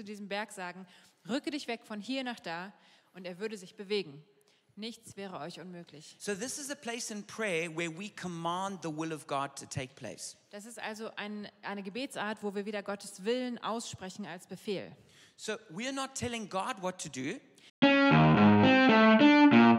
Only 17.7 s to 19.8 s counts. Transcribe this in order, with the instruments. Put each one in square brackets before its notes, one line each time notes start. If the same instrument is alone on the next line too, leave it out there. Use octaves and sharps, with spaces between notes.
[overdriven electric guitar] C#4
D#2
G#2
C4
A3
D4
A#2